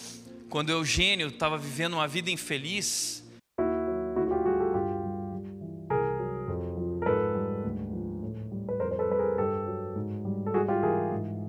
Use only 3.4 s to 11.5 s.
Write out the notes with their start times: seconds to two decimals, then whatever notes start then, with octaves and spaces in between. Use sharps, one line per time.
3.58 D#2 E4 F#4
3.87 F#3
4.16 D2 E4 F#4
4.27 F#4
4.31 F4 G4
4.45 G3 F#4 G#4
4.60 G4 A4
4.74 G2 F4 G4
5.03 G3
5.33 G3
5.61 E3
5.90 C2 G#4 A#4
6.19 F#3
6.48 F2
6.77 F3
7.02 A#4
7.06 G#2 A4 B4
7.35 G3
7.64 D2
7.93 F3
8.22 A2
8.51 G3
8.69 B4
8.80 F2 A#4 C5
8.91 C5
8.99 A4 B4
9.09 G3 B4
9.19 G#4 A#4
9.38 G2 G4 A4
9.67 F#3
9.96 G#2
10.25 G3
10.46 A4
10.54 G3 F#4 G#4
10.68 F4 G4
10.83 E3 G#4 A#4
11.12 G#2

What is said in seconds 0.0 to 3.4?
Quando Eugênio estava vivendo uma vida infeliz,